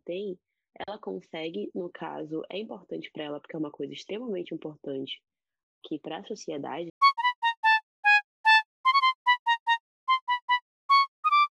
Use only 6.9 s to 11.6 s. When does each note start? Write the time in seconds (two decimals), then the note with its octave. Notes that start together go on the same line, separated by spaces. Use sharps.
7.02 C#6
7.18 A#5
7.23 B5
7.43 A#5
7.63 A5
8.04 G#5
8.45 A5
8.85 C6
8.93 C#6
9.02 C6
9.26 B5
9.47 A#5
9.67 A#5
10.08 C6
10.28 B5
10.49 B5
10.90 C#6
11.24 D#6
11.31 D6